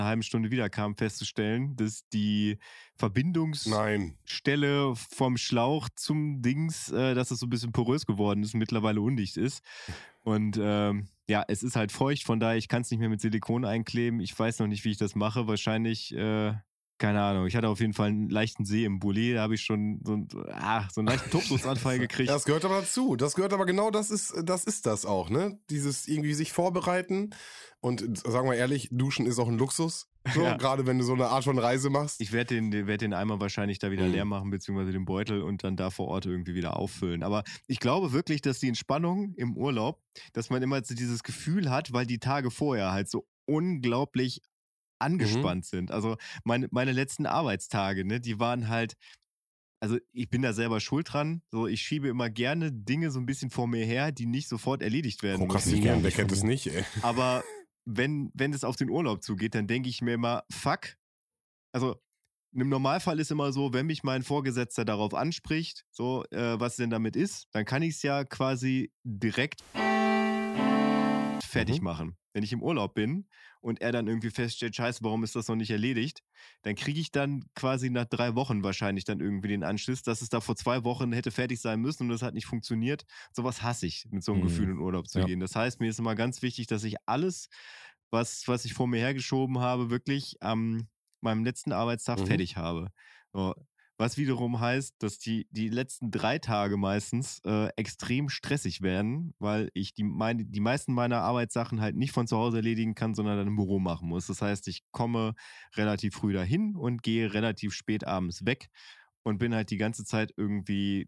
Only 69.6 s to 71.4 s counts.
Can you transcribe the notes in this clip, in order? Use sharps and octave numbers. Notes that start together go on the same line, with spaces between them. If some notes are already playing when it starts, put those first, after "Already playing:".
A3 G4
D3 A3 C4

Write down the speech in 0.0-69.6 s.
halben Stunde wiederkam, festzustellen, dass die Verbindungsstelle Nein. vom Schlauch zum Dings, äh, dass es so ein bisschen porös geworden ist und mittlerweile undicht ist. Und ähm, ja, es ist halt feucht, von daher, ich kann es nicht mehr mit Silikon einkleben. Ich weiß noch nicht, wie ich das mache. Wahrscheinlich, äh, keine Ahnung. Ich hatte auf jeden Fall einen leichten See im Bulli. Da habe ich schon so, ein, ah, so einen leichten Tobsuchtsanfall gekriegt. Das gehört aber dazu. Das gehört aber genau, das ist, das ist das auch, ne? Dieses irgendwie sich vorbereiten und sagen wir ehrlich, Duschen ist auch ein Luxus. So, Ja. gerade wenn du so eine Art von Reise machst. Ich werde den, werd den Eimer wahrscheinlich da wieder Mhm. leer machen, beziehungsweise den Beutel und dann da vor Ort irgendwie wieder auffüllen. Aber ich glaube wirklich, dass die Entspannung im Urlaub, dass man immer so dieses Gefühl hat, weil die Tage vorher halt so unglaublich angespannt Mhm. sind. Also meine, meine letzten Arbeitstage, ne, die waren halt, also ich bin da selber schuld dran. So, ich schiebe immer gerne Dinge so ein bisschen vor mir her, die nicht sofort erledigt werden. Prokrastinieren, wer nicht kennt von es mir. nicht, ey. Aber wenn, wenn es auf den Urlaub zugeht, dann denke ich mir immer, fuck. Also im Normalfall ist immer so, wenn mich mein Vorgesetzter darauf anspricht, so äh, was denn damit ist, dann kann ich es ja quasi direkt